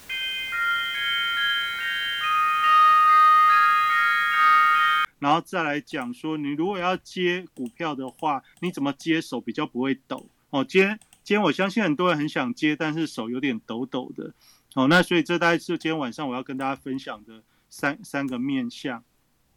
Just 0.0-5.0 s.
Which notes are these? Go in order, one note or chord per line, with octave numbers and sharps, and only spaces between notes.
G6 C7 D#7 G7
F6 A#6 D#7
G#6 C#7 G7
G#6 C7 G7
G6 A#6 F7
D#6 A#6 D#7
D#6 A#6 F7
D#6 G6 C7
F6 G#6 D#7
F6 A#6 C#7
D#6 G6 C#7 F7
G6 A#6 D#7 G7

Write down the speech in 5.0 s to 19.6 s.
然后再来讲说，你如果要接股票的话，你怎么接手比较不会抖？哦，今天今天我相信很多人很想接，但是手有点抖抖的。哦，那所以这大概是今天晚上我要跟大家分享的三三个面向。